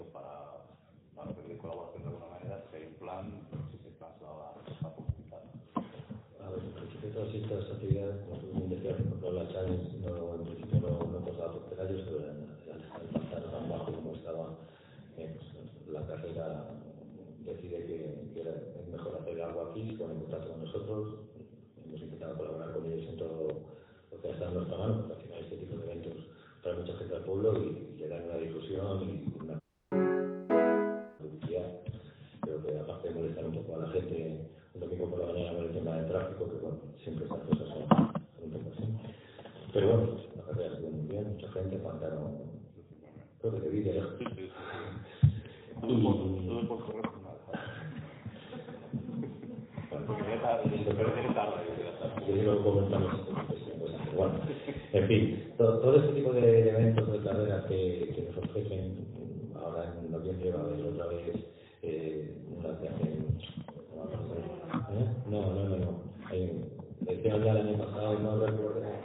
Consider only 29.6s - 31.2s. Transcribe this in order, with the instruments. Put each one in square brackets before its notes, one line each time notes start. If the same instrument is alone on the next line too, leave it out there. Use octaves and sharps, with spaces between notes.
[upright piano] F#3 C#4 G#4
G#3 B3 E4 G#4 B4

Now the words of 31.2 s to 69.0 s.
publicidad. Creo que aparte de molestar un poco a la gente un domingo por la mañana con el tema del tráfico, que bueno, siempre estas cosas son, son un poco así. Pero bueno, la carrera estuvo muy bien, mucha gente, faltaron, creo que te vi de lejos. Sí, sí, sí. sí. Estuve por, estuve por correr por una Porque ya está, ya tarde, ya tarde. que luego comentamos pues, cosas, pero bueno, en fin, todo, todo este tipo de, de eventos de carreras que, que nos ofrecen, ahora en noviembre va a haber otra vez eh, una que hacen, no, me acuerdo, ¿eh? no, no, no, no, hay un- decían ya el año pasado, no recuerdo,